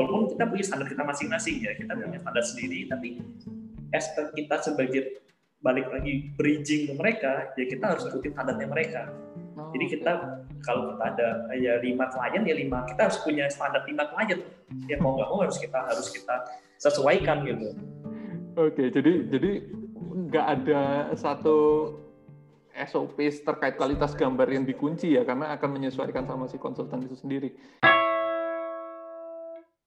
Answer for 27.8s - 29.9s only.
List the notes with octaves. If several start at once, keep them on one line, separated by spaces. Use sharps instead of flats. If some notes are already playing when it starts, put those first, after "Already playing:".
E4 C#5